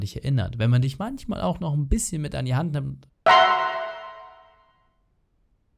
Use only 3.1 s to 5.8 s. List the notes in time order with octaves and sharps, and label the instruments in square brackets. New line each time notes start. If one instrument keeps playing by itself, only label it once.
[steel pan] E5 F#5 A#5 C6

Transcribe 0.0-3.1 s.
dich erinnert, wenn man dich manchmal auch noch ein bisschen mit an die Hand nimmt